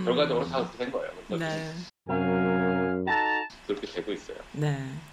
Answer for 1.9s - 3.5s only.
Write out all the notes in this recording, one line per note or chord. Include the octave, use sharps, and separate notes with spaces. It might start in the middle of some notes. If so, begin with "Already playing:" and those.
F#2 C3 F#3 A#4 F5 G#5
D#4 F#4 A4 A5 A#5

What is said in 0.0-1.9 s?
음. 결과적으로 다 그렇게 된 거예요. 그래서 네.